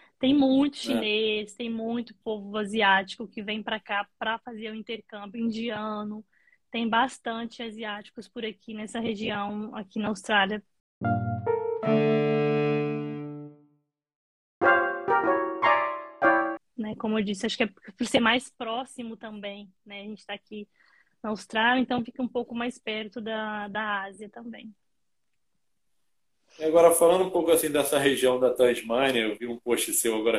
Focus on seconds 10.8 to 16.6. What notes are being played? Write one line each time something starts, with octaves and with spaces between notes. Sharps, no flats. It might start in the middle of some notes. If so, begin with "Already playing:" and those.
G2 A#2 F5
A4 A#4
D3 A3 E5
F4 G4 C5 C#5 F5
G4 A#4
E4 F#4 C#5
D5 E5 G#5 A#5 C6 C#6
E4 C#5 D5 F5 G5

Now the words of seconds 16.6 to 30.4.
né? Como eu disse, acho que é por ser mais próximo também, né? A gente está aqui na Austrália, então fica um pouco mais perto da, da Ásia também. Agora, falando um pouco assim dessa região da Tasmânia, eu vi um post seu agora